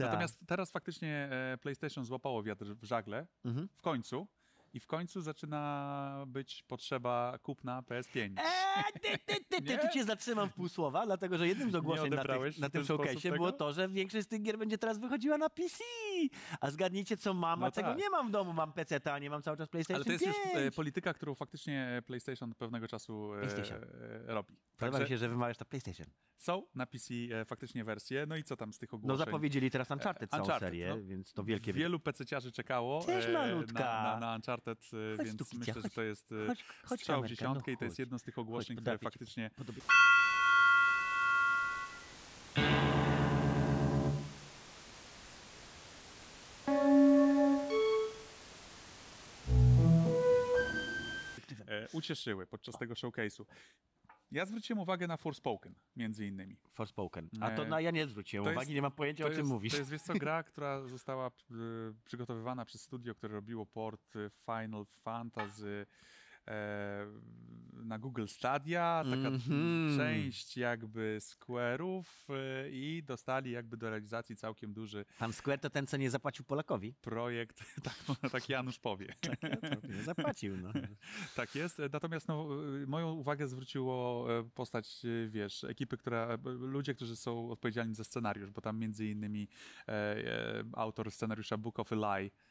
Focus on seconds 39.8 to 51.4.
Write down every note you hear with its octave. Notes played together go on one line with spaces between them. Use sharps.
C#6 F6 F#6 B6 E7
C#2 D3
C#4 D5
A4 C#6
B1
E3
B4
G6